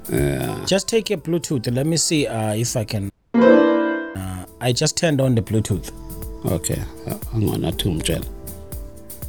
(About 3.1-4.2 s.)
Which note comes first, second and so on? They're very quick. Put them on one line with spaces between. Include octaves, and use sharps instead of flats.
A#3 B4 C5 E4 D4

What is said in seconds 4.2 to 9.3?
Uh, I just turned on the Bluetooth. Okay. On, not too gel.